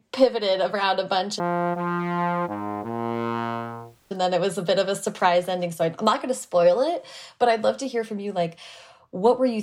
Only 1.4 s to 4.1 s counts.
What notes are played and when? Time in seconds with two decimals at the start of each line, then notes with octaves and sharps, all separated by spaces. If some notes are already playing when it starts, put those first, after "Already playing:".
Already playing: F3
1.77 F3
2.48 G#2
2.84 A#2